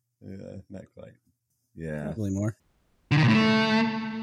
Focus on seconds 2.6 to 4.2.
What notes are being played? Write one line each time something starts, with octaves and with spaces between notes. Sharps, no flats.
D3
D#3
A#2
A2
A3